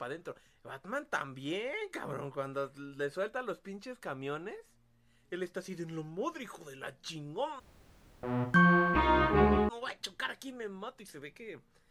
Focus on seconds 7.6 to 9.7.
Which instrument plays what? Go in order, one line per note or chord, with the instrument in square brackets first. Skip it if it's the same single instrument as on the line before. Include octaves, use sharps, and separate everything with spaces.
[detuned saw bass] B2
[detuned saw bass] F3 [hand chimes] C#6 G6
[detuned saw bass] C2 [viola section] D#4 F4
[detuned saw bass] D2 [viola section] G#3 F#4